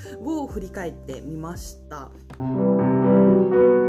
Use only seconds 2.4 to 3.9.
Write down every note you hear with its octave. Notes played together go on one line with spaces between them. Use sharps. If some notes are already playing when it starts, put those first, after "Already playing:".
Already playing: C3
E3 G3
C3
E3 G3
F#3
B3 F#4